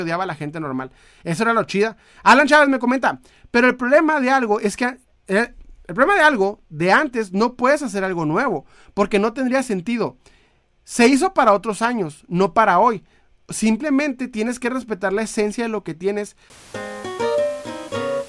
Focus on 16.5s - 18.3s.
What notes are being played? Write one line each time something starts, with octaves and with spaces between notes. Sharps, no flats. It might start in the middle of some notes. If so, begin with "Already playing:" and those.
G#3 C4
F#4
A#4 B4 D5 D#5
C4
C4 D#4 E4
C#3 B3 A#4 B4 C#5